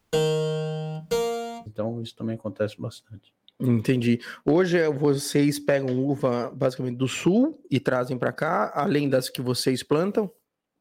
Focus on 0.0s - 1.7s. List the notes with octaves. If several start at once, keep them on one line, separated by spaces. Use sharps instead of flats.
D#3
A#3